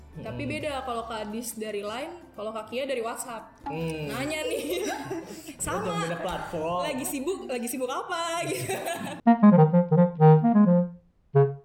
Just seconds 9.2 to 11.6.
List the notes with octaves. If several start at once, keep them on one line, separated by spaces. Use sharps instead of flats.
A#3
G#3
F3
D#3
F3
D#3
F3
D#3
A#3
G#3
F3
C#3